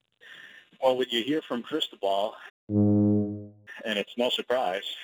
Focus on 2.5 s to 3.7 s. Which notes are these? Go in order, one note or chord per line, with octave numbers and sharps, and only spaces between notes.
G#2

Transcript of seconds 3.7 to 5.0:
and it's no surprise,